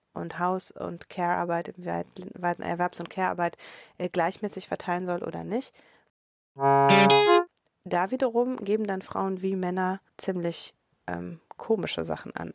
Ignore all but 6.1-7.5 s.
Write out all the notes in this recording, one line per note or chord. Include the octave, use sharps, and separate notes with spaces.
C#3
G3
G#4
F4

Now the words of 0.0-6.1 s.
und Haus- und Care-Arbeit, Erwerbs- und Care-Arbeit äh, gleichmäßig verteilen soll oder nicht.